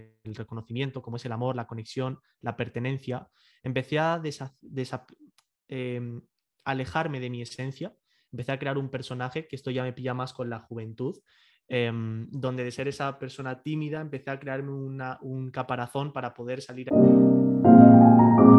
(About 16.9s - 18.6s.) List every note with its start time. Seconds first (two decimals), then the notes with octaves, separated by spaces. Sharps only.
16.91 C3 G3 A#3 D4 D#5
17.64 A#2 F3 G#3 C4 F5
17.80 D#5
17.87 F5
17.94 G5
18.01 G#5
18.19 A#5
18.37 A#2 G#3 C4 D6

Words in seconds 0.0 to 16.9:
reconocimiento, como es el amor, la conexión, la pertenencia, empecé a em, alejarme de mi esencia, empecé a crear un personaje, que esto ya me pilla más con la juventud, em, donde de ser esa persona tímida empecé a crearme un caparazón para poder salir